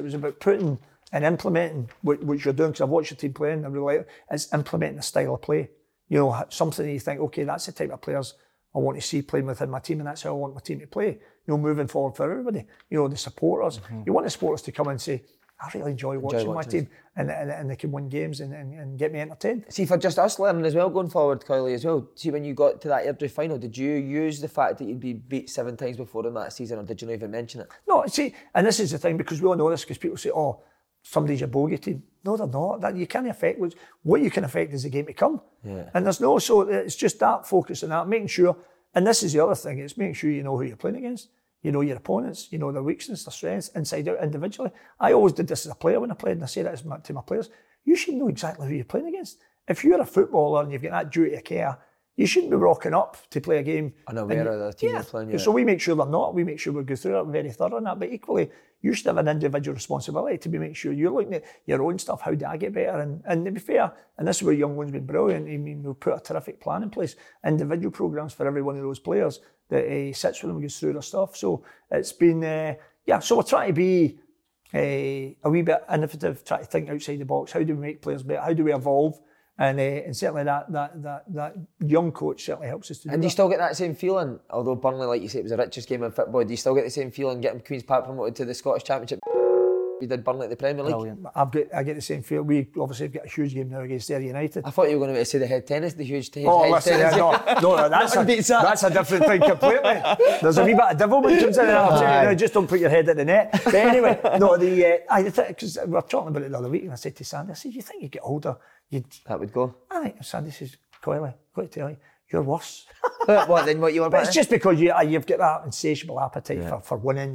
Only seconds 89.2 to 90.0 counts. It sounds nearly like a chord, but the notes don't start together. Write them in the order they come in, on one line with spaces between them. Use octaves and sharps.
G#5 A#4 B4 F#4 C#5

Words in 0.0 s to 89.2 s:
It was about putting and implementing what, what you're doing. Because I've watched your team playing. I really like. It's implementing a style of play. You know, something that you think, okay, that's the type of players I want to see playing within my team, and that's how I want my team to play. You know, moving forward for everybody. You know, the supporters. Mm-hmm. You want the supporters to come and say, I really enjoy watching, my watching team, and, and, and they can win games and, and, and get me entertained. See, for just us learning as well, going forward, Coyley, as well. See, when you got to that Airdrie final, did you use the fact that you'd be beat seven times before in that season, or did you not even mention it? No, see, and this is the thing because we all know this because people say, "Oh, somebody's your bogey team." No, they're not. That you can't affect. What what you can affect is the game to come. Yeah. And there's no so it's just that focus and that, making sure. And this is the other thing: it's making sure you know who you're playing against. You know your opponents. You know their weaknesses, their strengths, inside out, individually. I always did this as a player when I played, and I say that to my players. You should know exactly who you're playing against. If you're a footballer and you've got that duty of care, you shouldn't be rocking up to play a game. Unaware and- of the team yeah. you're playing, yeah. So we make sure they're not. We make sure we go through it. Very thorough on that. But equally, you should have an individual responsibility to be make sure you're looking at your own stuff. How do I get better? And, and to be fair, and this is where young ones been brilliant. I mean, we'll put a terrific plan in place, individual programs for every one of those players that uh, sits with them and goes through their stuff. So it's been, uh, yeah. So we're trying to be uh, a wee bit innovative, try to think outside the box. How do we make players better? How do we evolve? And, uh, and certainly that, that that that young coach certainly helps us to do And do you that. still get that same feeling? Although Burnley, like you say, it was the richest game in football. Do you still get the same feeling getting Queens Park promoted to the Scottish Championship?